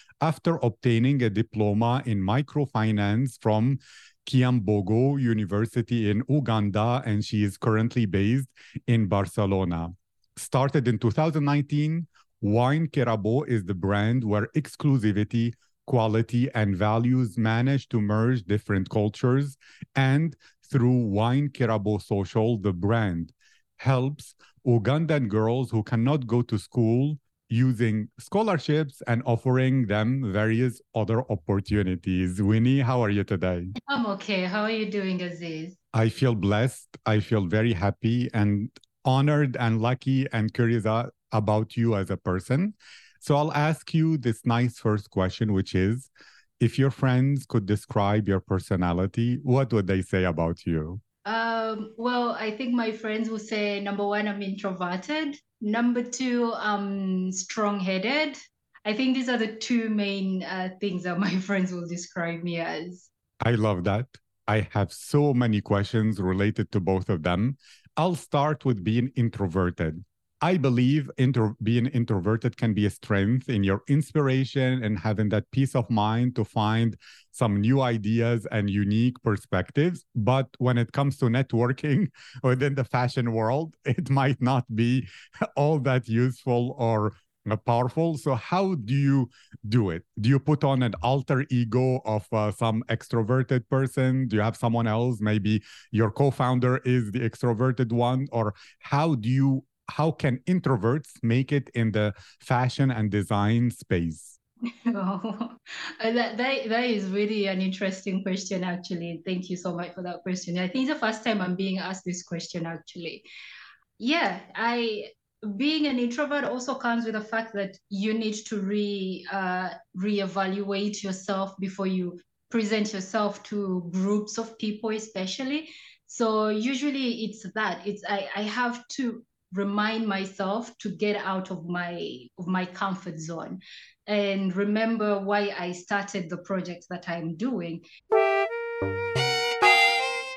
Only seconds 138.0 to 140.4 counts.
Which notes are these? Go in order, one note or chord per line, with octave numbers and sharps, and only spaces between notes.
G4 A4 E5
A#4
G2
C3 F#5
F#4 F5 G5 G#5 D#6
C5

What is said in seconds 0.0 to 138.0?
after obtaining a diploma in microfinance from Kyambogo University in Uganda, and she is currently based in Barcelona. Started in 2019, Wyne Kirabo is the brand where exclusivity, quality, and values manage to merge different cultures. And through Wyne Kirabo Social, the brand helps Ugandan girls who cannot go to school using scholarships and offering them various other opportunities. Winnie, how are you today? I'm okay. How are you doing, Aziz? I feel blessed. I feel very happy and honored and lucky and curious about you as a person. So I'll ask you this nice first question, which is if your friends could describe your personality, what would they say about you? Um, well, I think my friends will say number one, I'm introverted. Number two, I'm strong-headed. I think these are the two main uh, things that my friends will describe me as. I love that. I have so many questions related to both of them. I'll start with being introverted. I believe being introverted can be a strength in your inspiration and having that peace of mind to find some new ideas and unique perspectives. But when it comes to networking within the fashion world, it might not be all that useful or powerful. So, how do you do it? Do you put on an alter ego of uh, some extroverted person? Do you have someone else? Maybe your co founder is the extroverted one? Or how do you how can introverts make it in the fashion and design space? oh, that, that, that is really an interesting question, actually. Thank you so much for that question. I think the first time I'm being asked this question, actually. Yeah, I being an introvert also comes with the fact that you need to re uh, reevaluate yourself before you present yourself to groups of people, especially. So usually it's that it's I, I have to remind myself to get out of my of my comfort zone and remember why I started the project that I'm doing.